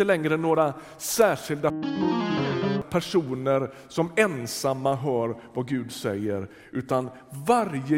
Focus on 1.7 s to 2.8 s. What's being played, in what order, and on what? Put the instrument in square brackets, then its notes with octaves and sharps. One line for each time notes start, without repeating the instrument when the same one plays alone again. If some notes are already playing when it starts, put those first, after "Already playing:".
Already playing: [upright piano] D#3
[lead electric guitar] C#4
[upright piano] G3
[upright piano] F3 [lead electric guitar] D#4
[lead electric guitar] A#3
G#3
[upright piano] D#3
[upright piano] C#3 [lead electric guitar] C4
[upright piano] C3 [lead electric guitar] F3
[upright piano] C#3 [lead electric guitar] G3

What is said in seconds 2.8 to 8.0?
personer som ensamma hör vad Gud säger, utan varje